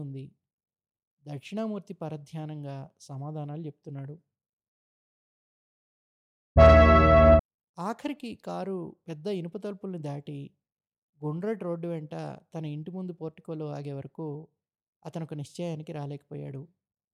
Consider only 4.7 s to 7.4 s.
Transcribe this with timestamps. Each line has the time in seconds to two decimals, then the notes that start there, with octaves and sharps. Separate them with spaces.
6.56 A#1 D#2 C#5 E5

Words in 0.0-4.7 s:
ఉంది. దక్షిణామూర్తి పరధ్యానంగా సమాధానాలు చెప్తున్నాడు.